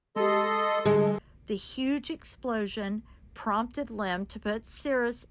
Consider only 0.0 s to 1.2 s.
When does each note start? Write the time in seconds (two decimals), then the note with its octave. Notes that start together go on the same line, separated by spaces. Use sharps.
0.16 G#3 G4 A4 D#5 C6
0.86 D3 G3 G#3